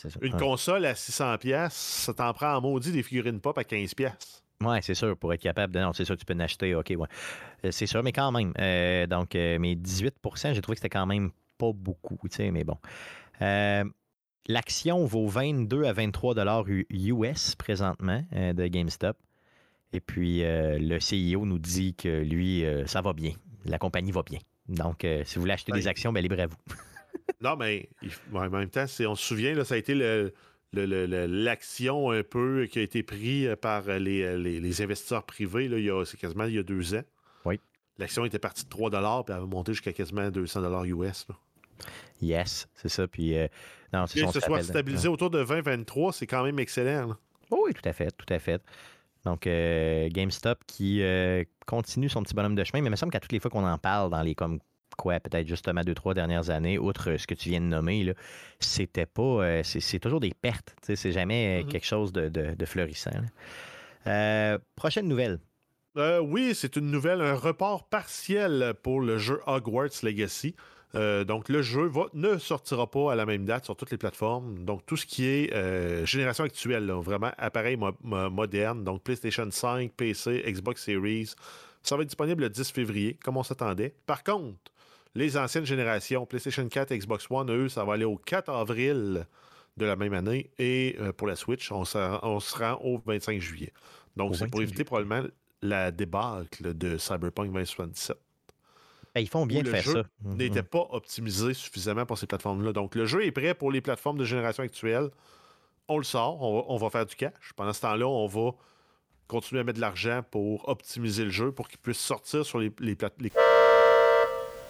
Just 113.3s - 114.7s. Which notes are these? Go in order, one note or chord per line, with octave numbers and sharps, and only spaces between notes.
A#4 C5 D5 E5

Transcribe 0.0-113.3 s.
ça. Une Ouais. console à 600$, pièces, ça t'en prend en maudit des figurines pop à 15$. Oui, c'est sûr, pour être capable de. Non, c'est sûr, tu peux en acheter, OK, ouais. Euh, C'est sûr, mais quand même. euh, donc, euh, mes 18% j'ai trouvé que c'était quand même pas beaucoup, tu sais, mais bon. Euh, L'action vaut 22 à 23 dollars US présentement de GameStop. Et puis, le CEO nous dit que lui, ça va bien. La compagnie va bien. Donc, si vous voulez acheter Ouais. des actions, ben, libre à vous. Non, mais il- ouais, en même temps, on se souvient, là, ça a été le- l'action un peu qui a été prise par les, les- les investisseurs privés, là, il y a, c'est quasiment il y a deux ans. Oui. L'action était partie de 3 puis elle avait monté jusqu'à quasiment 200 US. là. Yes, c'est ça. Puis, euh, non, c'est se soit stabilisé autour de 20-23, c'est quand même excellent. là. Oh oui, tout à fait, tout à fait. Donc, euh, GameStop qui euh, continue son petit bonhomme de chemin, mais il me semble qu'à toutes les fois qu'on en parle dans les comme quoi, peut-être justement deux, trois dernières années, outre ce que tu viens de nommer, là, c'était pas. euh, c'est, c'est toujours des pertes. C'est jamais euh, Mhm. quelque chose de, de- de florissant. Euh, prochaine nouvelle. Euh, oui, c'est une nouvelle, un report partiel pour le jeu Hogwarts Legacy. Euh, donc, le jeu va- ne sortira pas à la même date sur toutes les plateformes. Donc, tout ce qui est euh, génération actuelle, là, vraiment appareil mo- mo- moderne, donc PlayStation 5, PC, Xbox Series, ça va être disponible le 10 février, comme on s'attendait. Par contre, les anciennes générations, PlayStation 4, Xbox One, eux, ça va aller au 4 avril de la même année. Et euh, pour la Switch, on se, rend- on se rend au 25 juillet. Donc, c'est pour 25 éviter probablement la débâcle de Cyberpunk 2077. Ben, ils font bien de le faire jeu ça. Mhm. N'était pas optimisé suffisamment pour ces plateformes-là. Donc, le jeu est prêt pour les plateformes de génération actuelle. On le sort, on va, on va faire du cash. Pendant ce temps-là, on va continuer à mettre de l'argent pour optimiser le jeu pour qu'il puisse sortir sur les,